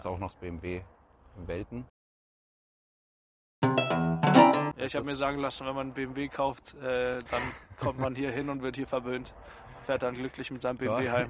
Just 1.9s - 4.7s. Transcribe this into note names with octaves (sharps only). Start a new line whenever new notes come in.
C3
E5
E2
D3 F#3
C4 C#4 E4 D5 G5 A#5
D3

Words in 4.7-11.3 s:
Ja, ich habe mir sagen lassen, wenn man einen BMW kauft, äh, dann kommt man hier hin und wird hier verwöhnt. Fährt dann glücklich mit seinem BMW ja, heim.